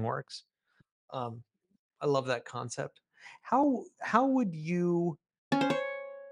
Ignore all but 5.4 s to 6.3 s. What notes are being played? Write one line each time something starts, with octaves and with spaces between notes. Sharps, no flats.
C#4
C5
C#5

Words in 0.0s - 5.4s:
works." Um, I love that concept. How how would you